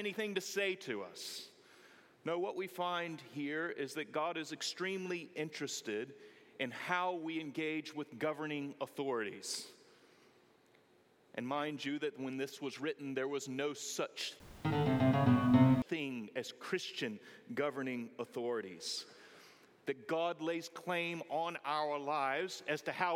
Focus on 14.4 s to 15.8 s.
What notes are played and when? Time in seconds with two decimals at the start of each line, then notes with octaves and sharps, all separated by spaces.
14.65 D#3
14.72 D3
14.86 C3
15.00 C3
15.13 C#3
15.26 B2
15.54 C3